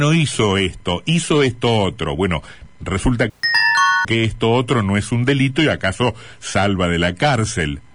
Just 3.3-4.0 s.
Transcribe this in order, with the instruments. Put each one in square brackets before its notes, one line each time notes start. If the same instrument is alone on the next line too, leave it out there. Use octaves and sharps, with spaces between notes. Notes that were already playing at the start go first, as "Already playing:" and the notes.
[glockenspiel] A#6
A#5 A6
C#6 F#6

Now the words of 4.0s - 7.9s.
que esto otro no es un delito y acaso salva de la cárcel